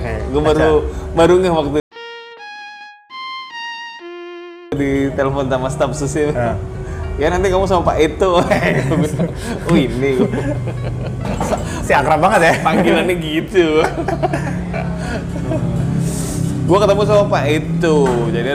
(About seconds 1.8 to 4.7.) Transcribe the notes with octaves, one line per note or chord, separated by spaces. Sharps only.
A#4
G#5
C6
A#5
F4